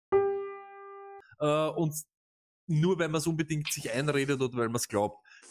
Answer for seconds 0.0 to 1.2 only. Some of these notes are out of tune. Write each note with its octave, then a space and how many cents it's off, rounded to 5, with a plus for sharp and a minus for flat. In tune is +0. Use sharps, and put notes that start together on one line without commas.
G4 +20